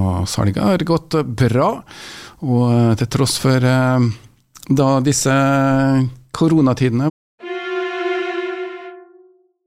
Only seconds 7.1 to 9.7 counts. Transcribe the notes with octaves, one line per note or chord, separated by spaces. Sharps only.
F4 F#4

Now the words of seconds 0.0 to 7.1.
og salget har gått bra. Og eh, til tross for eh, da disse koronatidene